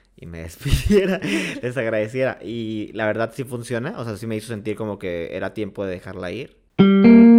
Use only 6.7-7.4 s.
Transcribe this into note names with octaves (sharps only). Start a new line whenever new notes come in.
G3
A#3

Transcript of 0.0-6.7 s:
y me despidiera, les agradeciera. Y la verdad sí funciona, o sea, sí me hizo sentir como que era tiempo de dejarla ir.